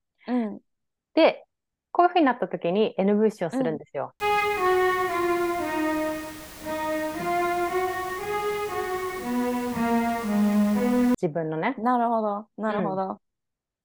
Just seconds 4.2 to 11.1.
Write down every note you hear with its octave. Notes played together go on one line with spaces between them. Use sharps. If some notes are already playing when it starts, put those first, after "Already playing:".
Already playing: G#4
F#4
F4
D#4
D#4
F4
F#4
G#4
F#4
B3
A#3
G#3
B3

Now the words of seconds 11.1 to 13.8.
自分のね。なるほど、なるほど。